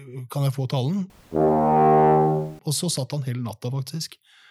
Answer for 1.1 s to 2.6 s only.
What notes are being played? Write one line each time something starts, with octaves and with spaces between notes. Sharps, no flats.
D#2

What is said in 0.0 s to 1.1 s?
kan jeg få talen?